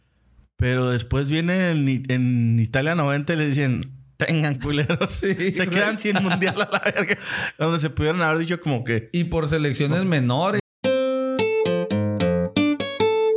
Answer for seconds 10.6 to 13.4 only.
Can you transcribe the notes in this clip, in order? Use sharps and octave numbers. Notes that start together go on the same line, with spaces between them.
C4
A4
F3
G#2
F2
D4
C#5
A4